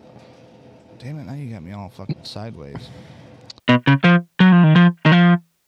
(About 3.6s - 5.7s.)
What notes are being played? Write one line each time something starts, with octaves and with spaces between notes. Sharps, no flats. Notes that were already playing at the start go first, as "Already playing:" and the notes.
B2
C#3
F3
F#3
F3
D#3
F3
D#3
F3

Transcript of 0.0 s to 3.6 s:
damn it! Now you got me all fucking sideways.